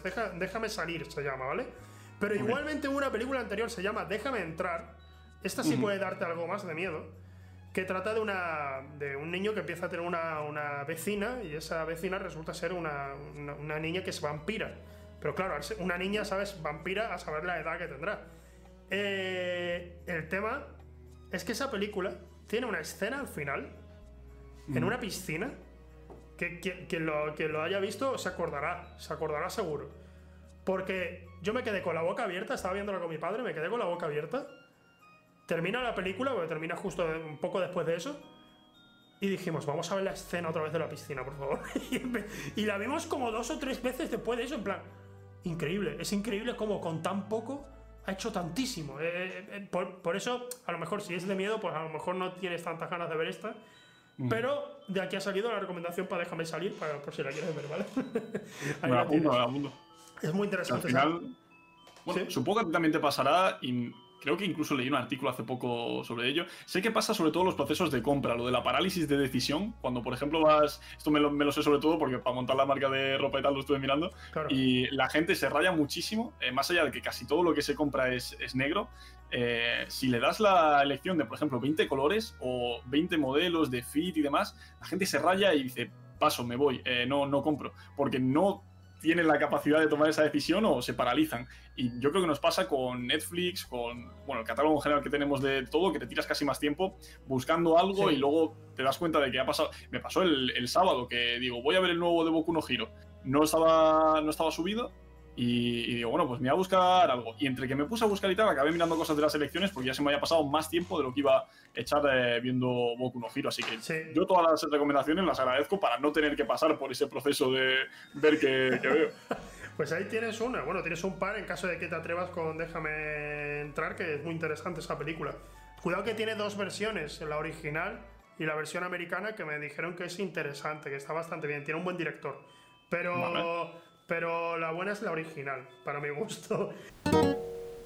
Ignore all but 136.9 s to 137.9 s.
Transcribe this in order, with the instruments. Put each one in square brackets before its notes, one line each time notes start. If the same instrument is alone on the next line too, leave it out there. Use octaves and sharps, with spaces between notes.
[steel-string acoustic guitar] D4
[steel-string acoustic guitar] D#4 [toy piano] F#4 A#4 D#5 F#5
[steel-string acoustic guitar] C#4